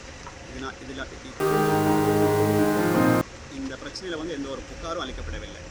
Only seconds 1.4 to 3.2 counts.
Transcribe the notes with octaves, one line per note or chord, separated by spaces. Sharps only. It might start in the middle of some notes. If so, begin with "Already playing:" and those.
Already playing: D#3 D#4 G4
G#3
G#2
G#2
G#3
G#2
G#3
G#2
F3
A#2 C4 D#4